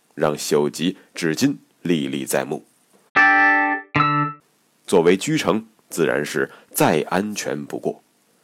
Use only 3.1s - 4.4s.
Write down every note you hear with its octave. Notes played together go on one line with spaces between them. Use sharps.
D4 G4 A4 D5
D3 E6